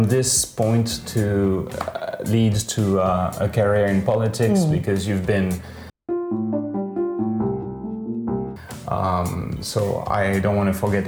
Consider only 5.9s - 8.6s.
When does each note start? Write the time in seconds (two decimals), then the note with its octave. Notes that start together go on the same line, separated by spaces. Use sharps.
6.09 F4
6.31 A2
6.53 D4
6.74 G3
6.96 F4
7.19 A2
7.40 C2
7.62 C2
7.83 A3
8.06 A#2
8.27 C2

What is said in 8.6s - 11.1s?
Um, so I don't want to forget